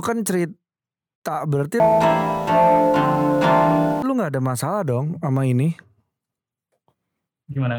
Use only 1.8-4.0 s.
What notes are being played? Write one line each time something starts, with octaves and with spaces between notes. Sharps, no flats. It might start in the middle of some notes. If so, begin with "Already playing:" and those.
Already playing: E2 E3 A3 A#4
G3 A#3 E4
F3 A3 D4
D3 F3 C4 F4
E3 G3 A#3 D4 F4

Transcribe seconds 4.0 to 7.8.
lu nggak ada masalah dong sama ini Gimana?